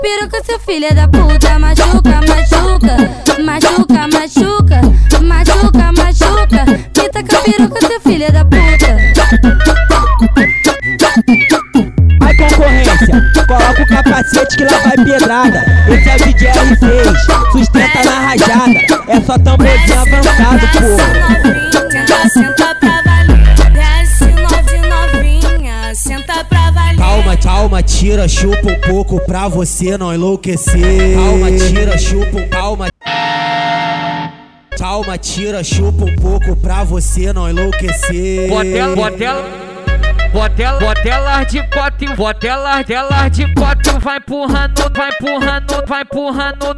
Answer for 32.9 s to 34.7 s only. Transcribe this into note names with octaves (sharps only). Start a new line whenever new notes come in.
E2 D3 F5 A#5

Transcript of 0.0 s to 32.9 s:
peruca, seu filho da puta. Machuca, machuca, machuca, machuca, machuca, machuca. Que taca peruca, seu filho da puta. Vai concorrência, coloca o capacete que lá vai pedrada. Esse é o DJ R6, sustenta na rajada. É só tamborzinho avançado, porra. Senta Calma, tira, chupa um pouco pra você não enlouquecer. Calma, tira, chupa, calma,